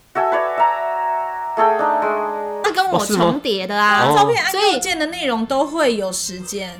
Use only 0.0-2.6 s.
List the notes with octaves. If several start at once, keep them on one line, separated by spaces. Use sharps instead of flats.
F#4 A4 E5 G#5
B4 C#5 D5
E5 A#5
A3 G#4 A4 G5
D4 D#4
G#3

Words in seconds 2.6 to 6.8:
是跟我重叠的啊。哦。照片按所以右键的内容都会有时间。